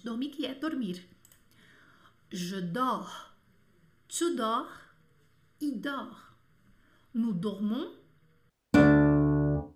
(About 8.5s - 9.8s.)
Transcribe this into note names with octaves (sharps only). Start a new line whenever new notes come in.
D2 D4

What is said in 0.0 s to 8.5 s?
Dormir que é dormir. Je dors. Tu dors. Il dort. Nous dormons.